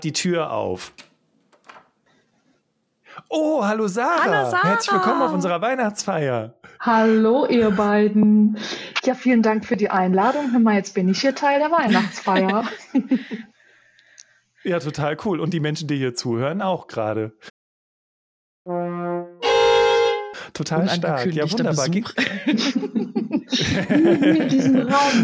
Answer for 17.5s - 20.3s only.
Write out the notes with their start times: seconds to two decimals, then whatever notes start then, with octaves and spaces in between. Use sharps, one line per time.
18.68 F3
19.43 G#4 A#4 C5